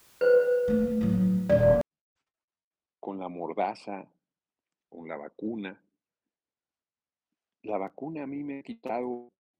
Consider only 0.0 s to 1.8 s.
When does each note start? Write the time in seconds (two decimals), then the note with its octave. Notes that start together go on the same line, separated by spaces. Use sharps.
0.21 B4 C5
0.68 A3 A#3
1.01 A2 F#3
1.49 D#1 A#1 D5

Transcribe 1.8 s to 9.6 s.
Con la mordaza, con la vacuna. La vacuna a mí me ha quitado